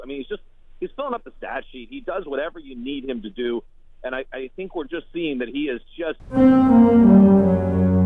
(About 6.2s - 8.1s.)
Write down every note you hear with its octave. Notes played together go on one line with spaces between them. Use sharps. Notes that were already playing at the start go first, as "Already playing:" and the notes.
F#2 C4
A#3
G3
F#3